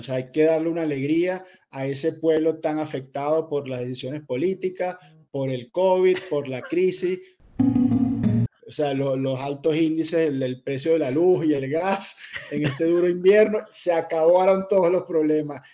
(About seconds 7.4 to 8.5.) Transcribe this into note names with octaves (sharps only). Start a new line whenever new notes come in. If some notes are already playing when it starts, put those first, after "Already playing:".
A2 B3 C#4
B3 C#4
A2 A#3 C4
A#2 G#3 A#3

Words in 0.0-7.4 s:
O sea, hay que darle una alegría a ese pueblo tan afectado por las decisiones políticas, por el COVID, por la crisis.